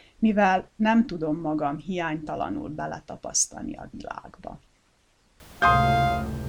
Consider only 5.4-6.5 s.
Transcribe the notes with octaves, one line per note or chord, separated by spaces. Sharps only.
F1 C#2 A2 F5 C6 D#6 G6